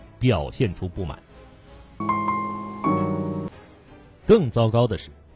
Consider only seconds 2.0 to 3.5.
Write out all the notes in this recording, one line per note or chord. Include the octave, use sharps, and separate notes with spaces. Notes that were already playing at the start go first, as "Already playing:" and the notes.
Already playing: G#2 E3 C#6
C6
C6
G2 D#3 F#3 C#6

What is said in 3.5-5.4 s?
更糟糕的是，